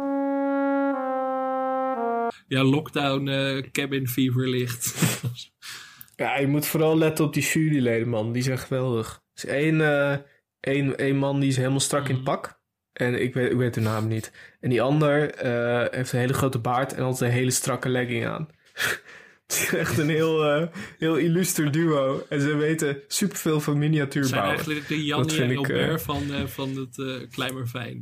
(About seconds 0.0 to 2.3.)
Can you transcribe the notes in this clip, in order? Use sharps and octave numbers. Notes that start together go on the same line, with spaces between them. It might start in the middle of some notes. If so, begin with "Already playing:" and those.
Already playing: C#4
C4
A#3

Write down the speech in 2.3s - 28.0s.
jouw lockdown eh, cabin fever ligt. Ja, je moet vooral letten op die juryleden, man. Die zijn geweldig. Er is één, eh, één, één man die is helemaal strak in het pak. En ik weet, ik weet de naam niet. En die ander heeft een hele grote baard en altijd een hele strakke legging aan. Het is echt een heel, heel illuster duo. En ze weten superveel van miniatuur Het zijn eigenlijk de Dat Jannie vind en Albert van, van het Fijn.